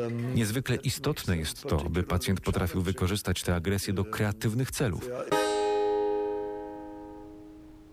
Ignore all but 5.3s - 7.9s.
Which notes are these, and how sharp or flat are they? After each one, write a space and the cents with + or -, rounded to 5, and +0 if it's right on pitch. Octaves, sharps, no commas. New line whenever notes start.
C4 -35 D#4 +0 G#4 +0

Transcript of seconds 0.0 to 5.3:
Niezwykle istotne jest to, by pacjent potrafił wykorzystać tę agresję do kreatywnych celów,